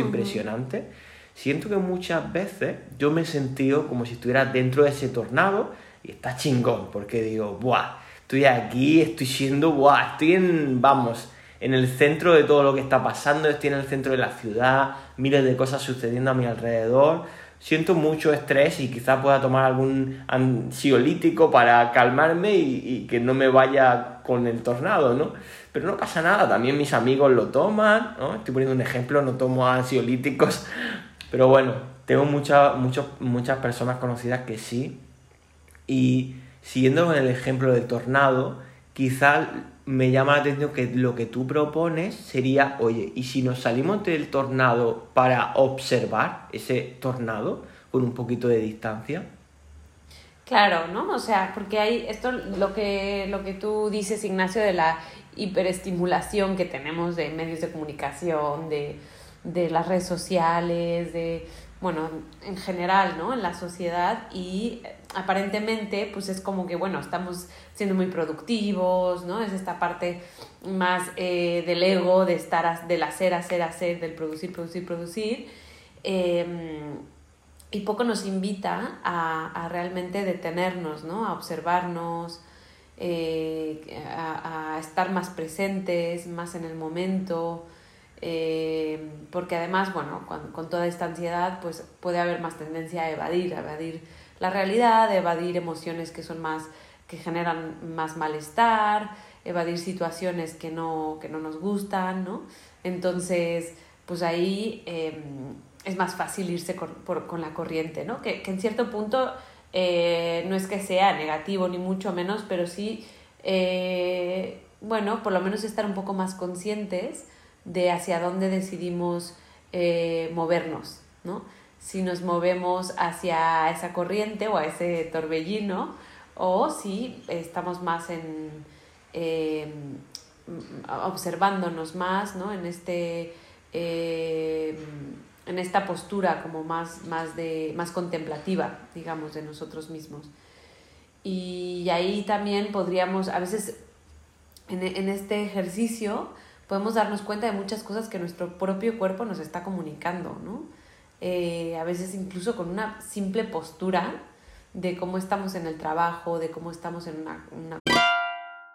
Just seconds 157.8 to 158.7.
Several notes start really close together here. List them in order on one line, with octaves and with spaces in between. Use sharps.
G5 B5 D6 F5